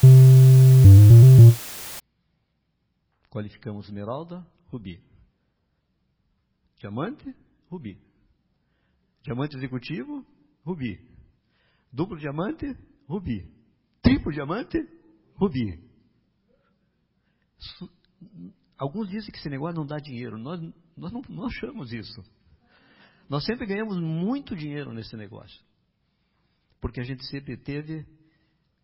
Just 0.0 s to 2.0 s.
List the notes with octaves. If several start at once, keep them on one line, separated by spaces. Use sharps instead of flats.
C3
G2
G#2
A#2
C3
A#2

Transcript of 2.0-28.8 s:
Qualificamos esmeralda, rubi. Diamante, rubi. Diamante executivo, rubi. Duplo diamante, rubi. Triplo diamante, rubi. Alguns dizem que esse negócio não dá dinheiro. Nós, nós não, não achamos isso. Nós sempre ganhamos muito dinheiro nesse negócio. Porque a gente sempre teve